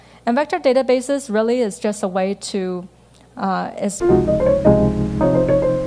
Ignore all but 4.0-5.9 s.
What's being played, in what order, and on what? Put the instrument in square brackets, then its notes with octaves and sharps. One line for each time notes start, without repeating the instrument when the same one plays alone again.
[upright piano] F4
[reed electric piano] C#2 C3 F3 G#3 D#4 [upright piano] F#4
[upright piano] D#5
C5
C#5
[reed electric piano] C#2 C3 F3 G#3 D#4 [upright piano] D#5
[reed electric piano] C3 F3 C4 D#4 [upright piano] C#5
[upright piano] C5
C#5
C5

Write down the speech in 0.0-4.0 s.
And vector databases really is just a way to, uh, it's